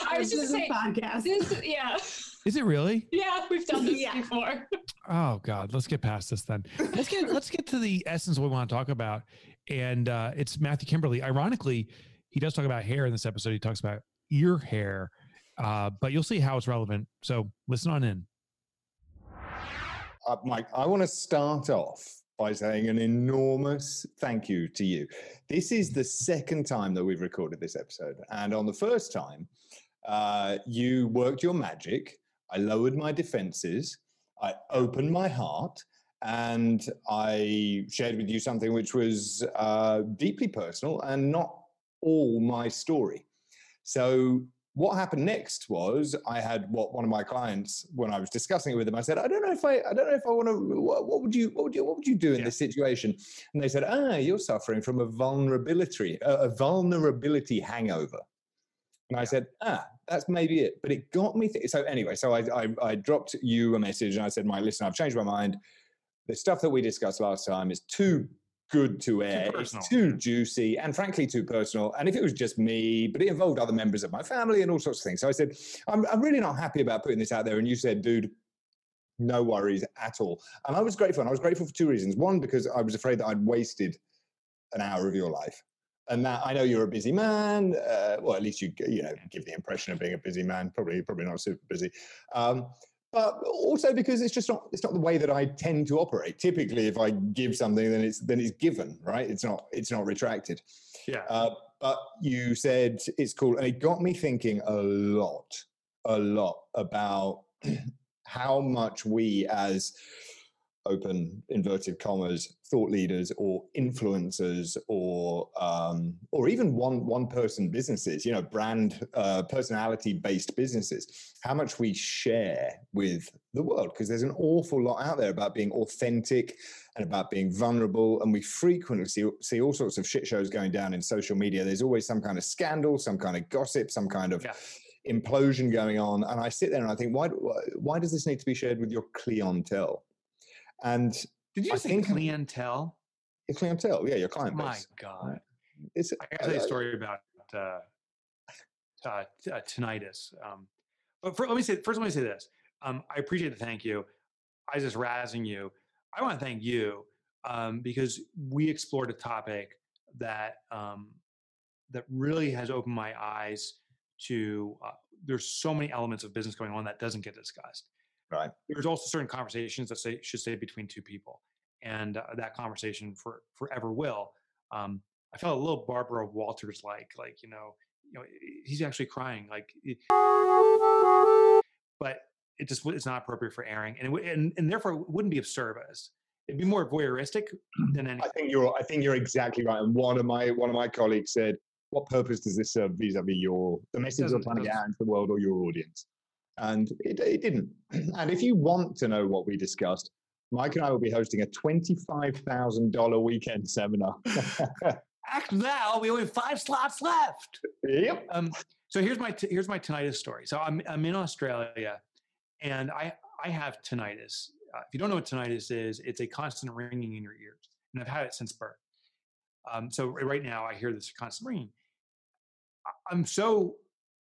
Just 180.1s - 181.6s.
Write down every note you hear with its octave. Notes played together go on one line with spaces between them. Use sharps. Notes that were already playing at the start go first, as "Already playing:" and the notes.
Already playing: F#4 G#4
G#4
G4 A4
G4 A4
F#4 G#4
G4 A4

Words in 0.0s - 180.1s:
I was just saying. podcast. This, yeah, Is it really? yeah, we've done this Yeah. before. Oh God, let's get past this then. Let's get let's get to the essence of what we want to talk about, and uh, it's Matthew Kimberley. Ironically, he does talk about hair in this episode. He talks about ear hair, uh, but you'll see how it's relevant. So listen on in. Uh, Mike, I want to start off by saying an enormous thank you to you. This is the second time that we've recorded this episode. And on the first time, uh, you worked your magic. I lowered my defenses. I opened my heart. And I shared with you something which was uh, deeply personal and not all my story. So what happened next was I had what one of my clients when I was discussing it with them. I said, I don't know if I, I don't know if I want to. What, what would you, what would you, what would you do in Yeah. this situation? And they said, Ah, you're suffering from a vulnerability, a, a vulnerability hangover. And I said, ah, that's maybe it. But it got me. Th- so anyway, so I, I, I dropped you a message and I said, Mike, listen, I've changed my mind. The stuff that we discussed last time is too good to air. personal. it's too juicy and frankly too personal. And if it was just me, but it involved other members of my family and all sorts of things. So I said, I'm, I'm really not happy about putting this out there. And you said, dude, no worries at all. And I was grateful. And I was grateful for two reasons. One, because I was afraid that I'd wasted an hour of your life. And that I know you're a busy man. Uh, well, at least you you know give the impression of being a busy man. Probably probably not super busy. Um, but also because it's just not it's not the way that I tend to operate. Typically, if I give something, then it's then it's given, right? It's not it's not retracted. Yeah. Uh, but you said it's cool, and it got me thinking a lot, a lot about how much we as open inverted commas thought leaders or influencers or um, or even one one person businesses you know brand uh, personality based businesses how much we share with the world. Because there's an awful lot out there about being authentic and about being vulnerable and we frequently see, see all sorts of shit shows going down in social media. There's always some kind of scandal some kind of gossip some kind of Yeah. implosion going on and i sit there and i think why why does this need to be shared with your clientele and Did you I say think- clientele? your clientele, yeah, your client My base. God. It's, I to tell you a story about uh, uh, uh, tinnitus. Um, but for, let me say first. Let me say this. Um, I appreciate the thank you. I was just razzing you. I want to thank you um, because we explored a topic that um, that really has opened my eyes to. Uh, there's so many elements of business going on that doesn't get discussed. Right. There's also certain conversations that say should stay between two people, and uh, that conversation for forever will. Um, I felt a little Barbara Walters like, like you know, you know, he's actually crying, like,